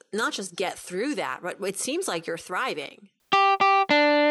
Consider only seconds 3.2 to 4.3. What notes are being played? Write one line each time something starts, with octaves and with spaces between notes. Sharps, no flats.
G4
G4
D4